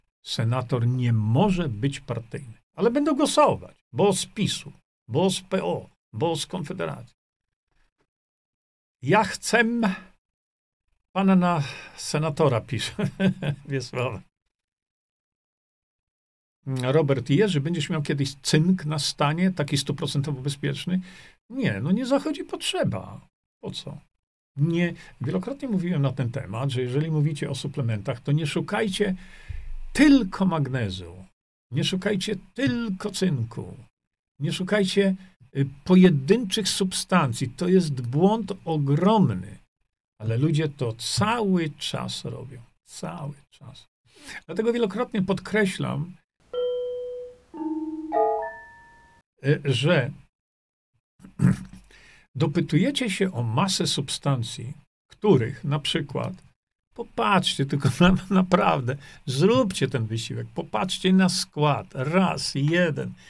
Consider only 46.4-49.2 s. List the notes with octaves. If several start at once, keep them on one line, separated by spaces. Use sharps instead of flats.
B4 G7
D#4 E4
A4 E5 F5 G#5
A#5 A6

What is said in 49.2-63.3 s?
y, że dopytujecie się o masę substancji, których na przykład Popatrzcie tylko na, naprawdę, zróbcie ten wysiłek, popatrzcie na skład, raz, jeden,